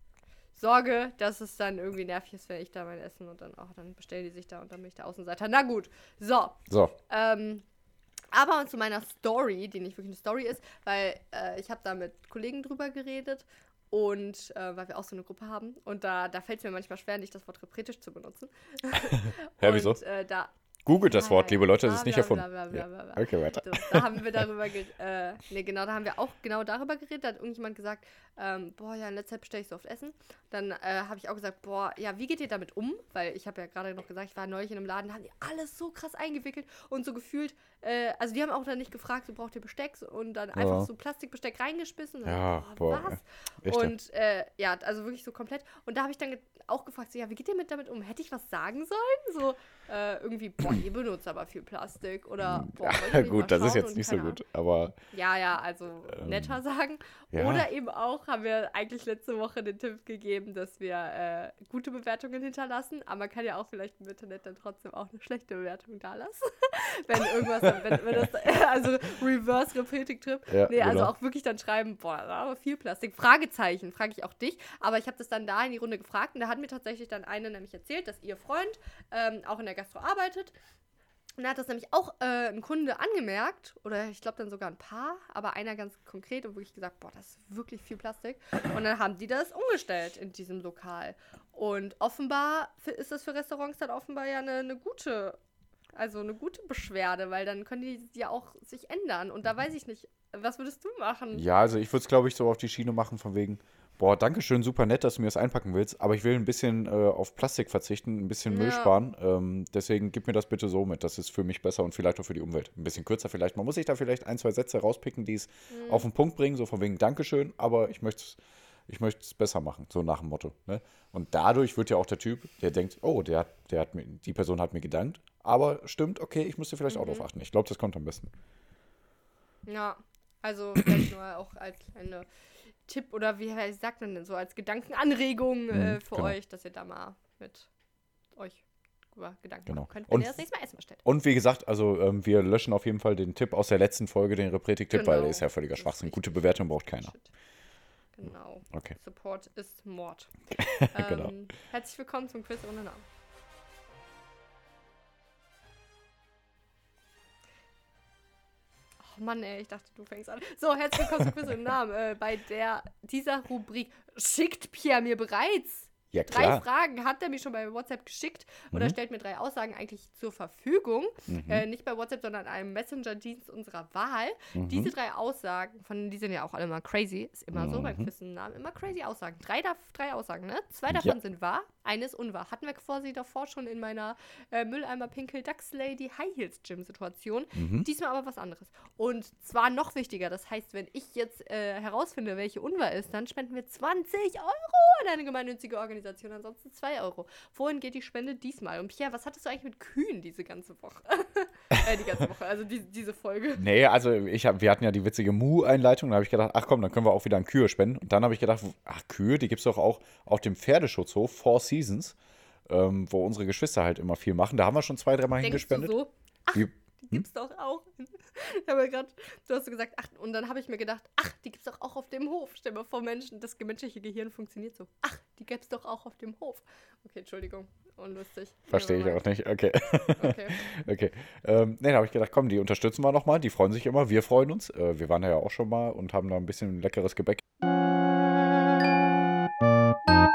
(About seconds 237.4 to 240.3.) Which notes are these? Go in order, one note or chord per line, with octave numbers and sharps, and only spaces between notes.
F3 C#4 F#5
G#5 A6
A#2 D5
F2 D#4 D#5 A5 A#5 G6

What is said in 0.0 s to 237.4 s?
Sorge, dass es dann irgendwie nervig ist, wenn ich da mein Essen und dann auch, dann bestellen die sich da und dann bin ich der Außenseiter. Na gut, so. So, Ähm, aber zu meiner Story, die nicht wirklich eine Story ist, weil äh, ich habe da mit Kollegen drüber geredet und äh, weil wir auch so eine Gruppe haben und da, da fällt es mir manchmal schwer, nicht das Wort repretisch zu benutzen. Ja, wieso? Und, äh, da, googelt das Wort, liebe Leute, das ist nicht erfunden. Ja. Okay, weiter. So, da haben wir darüber geredet. Äh, nee, genau, da haben wir auch genau darüber geredet. Da hat irgendjemand gesagt, ähm, boah, ja, in letzter Zeit bestelle ich so oft Essen. Dann äh, habe ich auch gesagt, boah, ja, wie geht ihr damit um? Weil ich habe ja gerade noch gesagt, ich war neulich in einem Laden, da haben die alles so krass eingewickelt und so gefühlt, äh, also die haben auch dann nicht gefragt, so braucht ihr Besteck und dann einfach Ja. so Plastikbesteck reingeschmissen. Und Ja, dann, boah, was? ja. und äh, ja, also wirklich so komplett. Und da habe ich dann auch gefragt, so, ja, wie geht ihr mit damit um? Hätte ich was sagen sollen? So, äh, irgendwie, boah, ihr benutzt aber viel Plastik oder boah, wollt ihr Ja, gut, das ist jetzt nicht so gut, aber ja, ja, also netter sagen. ja. Oder eben auch, haben wir eigentlich letzte Woche den Tipp gegeben, dass wir äh, gute Bewertungen hinterlassen. Aber man kann ja auch vielleicht im Internet dann trotzdem auch eine schlechte Bewertung da lassen. wenn irgendwas, wenn, wenn das, also Reverse Repeating Trip. Ja, nee, also genau. auch wirklich dann schreiben, boah, aber viel Plastik. Fragezeichen, frage ich auch dich. Aber ich habe das dann da in die Runde gefragt und da hat mir tatsächlich dann eine nämlich erzählt, dass ihr Freund ähm, auch in der Gastro arbeitet und da hat das nämlich auch äh, ein Kunde angemerkt, oder ich glaube dann sogar ein paar, aber einer ganz konkret und wirklich gesagt, boah, das ist wirklich viel Plastik. Und dann haben die das umgestellt in diesem Lokal. Und offenbar ist das für Restaurants dann offenbar ja eine, eine gute, also eine gute Beschwerde, weil dann können die ja auch sich ändern. Und da weiß ich nicht, was würdest du machen? Ja, also ich würde es, glaube ich, so auf die Schiene machen, von wegen, boah, danke schön, super nett, dass du mir das einpacken willst, aber ich will ein bisschen äh, auf Plastik verzichten, ein bisschen Müll Ja. sparen. Ähm, deswegen gib mir das bitte so mit. Das ist für mich besser und vielleicht auch für die Umwelt. Ein bisschen kürzer vielleicht. Man muss sich da vielleicht ein, zwei Sätze rauspicken, die es Mhm. auf den Punkt bringen, so von wegen Dankeschön, aber ich möchte es ich möchte es besser machen, so nach dem Motto. Ne? Und dadurch wird ja auch der Typ, der denkt, oh, der hat, der hat mir, die Person hat mir gedankt, aber stimmt, okay, ich müsste vielleicht auch Mhm. drauf achten. Ich glaube, das kommt am besten. Ja, also vielleicht nur auch als kleine Tipp oder wie sagt man denn so, als Gedankenanregung äh, Mhm, für genau. euch, dass ihr da mal mit euch über Gedanken Genau. machen könnt, wenn Und- ihr das nächste Mal Essen bestellt. Und wie gesagt, also ähm, wir löschen auf jeden Fall den Tipp aus der letzten Folge, den Repretik-Tipp, Genau. weil der ist ja völliger Schwachsinn. Gute. Bewertung braucht keiner. Shit. Genau. Okay. Support ist Mord. Genau. ähm, herzlich willkommen zum Quiz ohne Namen. Oh Mann, ey, ich dachte, du fängst an. So, herzlich willkommen zu Quiz und Namen. Äh, bei der, dieser Rubrik schickt Pierre mir bereits Ja, drei. Fragen hat er mir schon bei WhatsApp geschickt oder stellt mir drei Aussagen eigentlich zur Verfügung. Äh, nicht bei WhatsApp, sondern einem Messenger-Dienst unserer Wahl. Diese drei Aussagen, von die sind ja auch alle immer crazy, ist immer so beim Quiz-Namen, immer crazy Aussagen. Drei, drei Aussagen, ne? Zwei davon Ja. sind wahr, eine ist unwahr. Hatten wir quasi davor schon in meiner äh, Mülleimer-Pinkel-Dachs-Lady-High-Heels-Gym-Situation. Diesmal aber was anderes. Und zwar noch wichtiger, das heißt, wenn ich jetzt äh, herausfinde, welche unwahr ist, dann spenden wir 20 Euro an eine gemeinnützige Organisation, ansonsten 2 Euro. Wohin geht die Spende diesmal? Und Pierre, was hattest du eigentlich mit Kühen diese ganze Woche? äh, die ganze Woche, also die, diese Folge. Nee, also ich hab, wir hatten ja die witzige Mu-Einleitung, da habe ich gedacht, ach komm, dann können wir auch wieder an Kühe spenden. Und dann habe ich gedacht, ach Kühe, die gibt es doch auch auf dem Pferdeschutzhof Four Seasons, ähm, wo unsere Geschwister halt immer viel machen. Da haben wir schon zwei, dreimal Denkst du hingespendet. so? Ach, die gibt's doch auch. Ich habe ja gerade, du hast so gesagt, ach, und dann habe ich mir gedacht, ach, die gibt's doch auch auf dem Hof. Stell mal vor, Menschen, das menschliche Gehirn funktioniert so. Ach, die gibt's doch auch auf dem Hof. Okay, Entschuldigung, unlustig. Verstehe ich auch nicht. Okay. Okay. okay. Ähm, nee, da habe ich gedacht, komm, die unterstützen wir nochmal. Die freuen sich immer. Wir freuen uns. Äh, wir waren da ja auch schon mal und haben da ein bisschen leckeres Gebäck